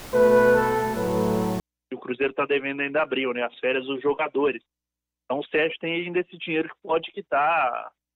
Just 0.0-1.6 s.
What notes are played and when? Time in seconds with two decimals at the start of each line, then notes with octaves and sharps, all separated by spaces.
0.11 B2 A3 B4
0.53 A4
0.94 A2 F#3 A3 B4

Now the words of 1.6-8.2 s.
e o Cruzeiro está devendo ainda abril, né? As férias dos jogadores. Então o Sérgio tem ainda esse dinheiro que pode quitar